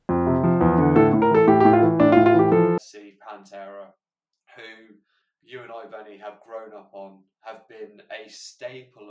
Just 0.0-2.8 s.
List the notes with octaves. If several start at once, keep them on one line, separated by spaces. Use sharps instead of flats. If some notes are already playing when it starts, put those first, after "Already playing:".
F2
C3
F3
E2
D3
A2 A4
A2
A#4
E3 A4
A2 G4
G4
A2
F4
E3
A2 D4
F4
A2
F4
E3 G4
F3 A4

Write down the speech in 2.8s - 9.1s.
see Pantera, who you and I, Benny, have grown up on, have been a staple